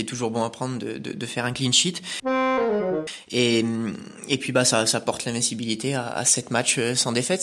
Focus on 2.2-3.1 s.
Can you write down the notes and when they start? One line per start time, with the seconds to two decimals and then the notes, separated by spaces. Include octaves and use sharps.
2.25 C4
2.58 A#3
2.69 G#3
2.81 F#3
2.92 D#3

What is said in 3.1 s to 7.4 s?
Et, et puis bah ça, ça porte l'invincibilité à, à sept matchs euh, sans défaite.